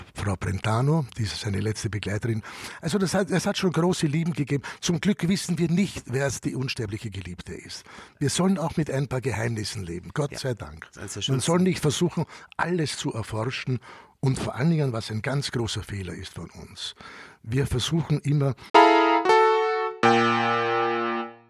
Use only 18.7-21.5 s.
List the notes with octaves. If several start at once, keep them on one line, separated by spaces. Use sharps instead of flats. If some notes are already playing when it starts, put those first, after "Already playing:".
E4 G#4 A4 F5 A#5 B5
F#4 A4
A#2 G5